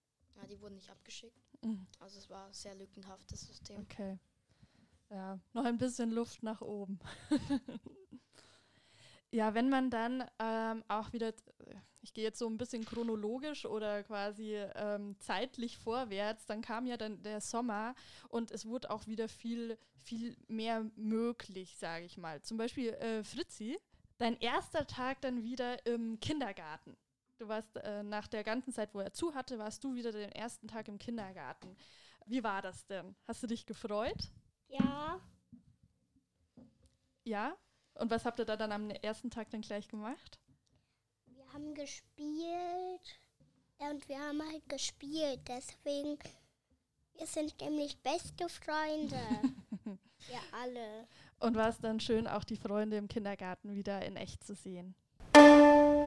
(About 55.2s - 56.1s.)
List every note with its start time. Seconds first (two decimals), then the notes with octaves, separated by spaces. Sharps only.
55.35 D4 A5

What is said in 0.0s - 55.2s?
ja, die wurden nicht abgeschickt. Mhm. Also es war sehr lückenhaft, das System. Okay. Ja, noch ein bisschen Luft nach oben. ja, wenn man dann ähm, auch wieder, ich gehe jetzt so ein bisschen chronologisch oder quasi ähm, zeitlich vorwärts, dann kam ja dann der Sommer und es wurde auch wieder viel, viel mehr möglich, sage ich mal. Zum Beispiel äh, Fritzi, dein erster Tag dann wieder im Kindergarten. Du warst äh, nach der ganzen Zeit, wo er zu hatte, warst du wieder den ersten Tag im Kindergarten. Wie war das denn? Hast du dich gefreut? Ja, Ja? Und was habt ihr da dann am ersten Tag dann gleich gemacht? wir haben gespielt. Ja, und wir haben halt gespielt. Deswegen, wir sind nämlich beste Freunde. wir alle. Und war es dann schön, auch die Freunde im Kindergarten wieder in echt zu sehen?